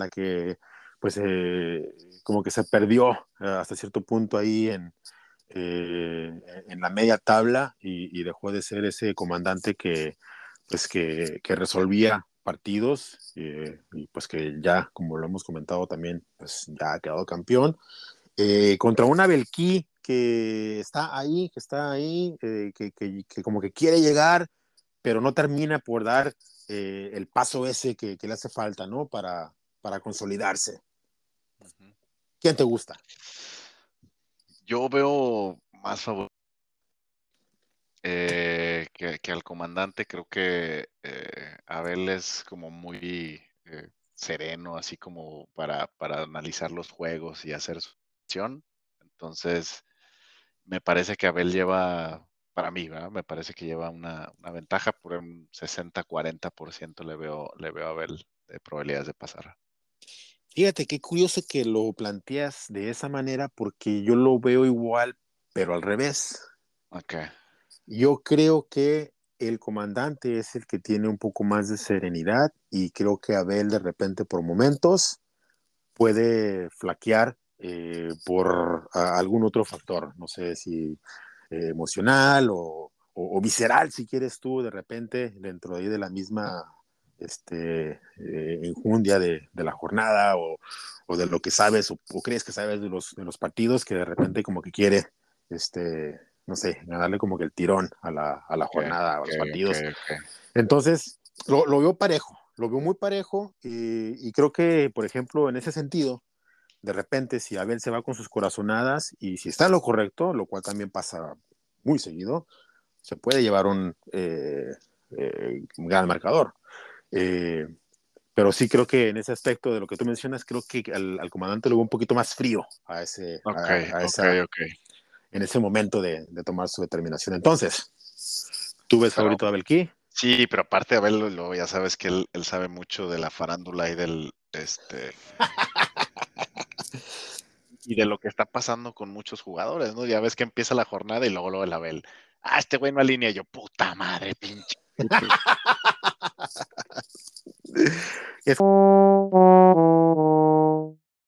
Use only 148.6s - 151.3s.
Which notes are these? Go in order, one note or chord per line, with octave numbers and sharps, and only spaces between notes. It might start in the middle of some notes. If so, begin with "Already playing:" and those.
Already playing: G3
F#3
E3
D#3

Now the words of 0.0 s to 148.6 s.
la que pues eh, como que se perdió eh, hasta cierto punto ahí en, en la media tabla y, y, dejó de ser ese comandante que pues que, que resolvía partidos y pues que ya, como lo hemos comentado también, pues ya ha quedado campeón. Contra una Belquí que está ahí, que está ahí, eh, que, que, que, como que quiere llegar, pero no termina por dar eh, el paso ese que, que, le hace falta, ¿no? Para, para consolidarse. ¿Quién te gusta? Yo veo más favor eh, que, que, al comandante. Creo que Abel es como muy sereno, así como para, para analizar los juegos y hacer su acción. Entonces, me parece que Abel lleva, para mí, me parece que lleva una, ventaja por un 60-40% le veo, le veo a Abel de probabilidades de pasar. Fíjate qué curioso que lo planteas de esa manera porque yo lo veo igual, pero al revés. Ok. Yo creo que el comandante es el que tiene un poco más de serenidad y creo que Abel de repente por momentos puede flaquear eh, por algún otro factor, no sé si eh, emocional o, o, visceral, si quieres tú, de repente, dentro de, de la misma este, eh, enjundia de, de, la jornada o, o, de lo que sabes o, crees que sabes de los, de los partidos, que de repente como que quiere, este, no sé, ganarle como que el tirón a la, a la jornada, a los partidos. Entonces, lo, lo, veo parejo, lo veo muy parejo y, y creo que, por ejemplo, en ese sentido, de repente si Abel se va con sus corazonadas y si está en lo correcto, lo cual también pasa muy seguido, se puede llevar un, eh, eh, gran marcador. Eh, pero sí creo que en ese aspecto de lo que tú mencionas, creo que al, comandante lo veo un poquito más frío a ese, en ese momento de, tomar su determinación. Entonces, ¿tú ves favorito a Abel Key? Sí, pero aparte Abel, lo, ya sabes que él, él, sabe mucho de la farándula y del, este, y de lo que está pasando con muchos jugadores, ¿no? Ya ves que empieza la jornada y luego lo la Abel. Ah, este güey no alinea. Yo, puta madre, pinche. es